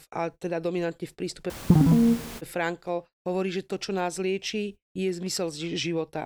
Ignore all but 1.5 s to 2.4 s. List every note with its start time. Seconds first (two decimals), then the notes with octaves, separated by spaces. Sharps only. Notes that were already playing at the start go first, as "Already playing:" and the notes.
1.70 F3
1.75 D#3
1.81 C#4
1.86 E3
1.92 A#3